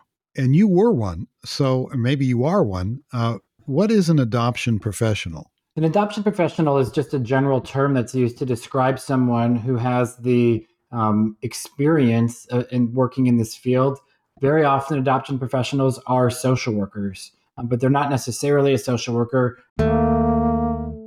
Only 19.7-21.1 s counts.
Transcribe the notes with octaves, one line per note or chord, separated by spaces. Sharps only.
D#2 A3 A#3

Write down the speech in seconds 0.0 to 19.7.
And you were one, so maybe you are one. Uh, what is an adoption professional? An adoption professional is just a general term that's used to describe someone who has the um, experience uh, in working in this field. Very often, adoption professionals are social workers um, but they're not necessarily a social worker.